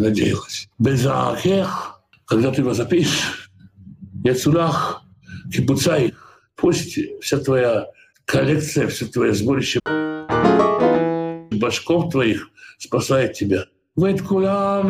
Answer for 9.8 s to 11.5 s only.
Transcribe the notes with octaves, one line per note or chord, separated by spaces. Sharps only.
D#3 A#4 F#6
D#2 A#2 A#3 D6 F#6
F#3 A3 C#4 F4 G#4
G#4 A4 D#5 E5 C#6 D6
E3 B3 D#4 F4
E3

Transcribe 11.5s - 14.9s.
башков твоих спасает тебя. Вейт кулям